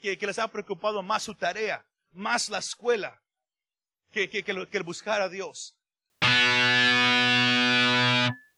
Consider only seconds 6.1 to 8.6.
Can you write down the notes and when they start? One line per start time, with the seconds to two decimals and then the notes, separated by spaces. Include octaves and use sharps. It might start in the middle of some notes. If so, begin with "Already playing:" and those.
6.24 B2 B3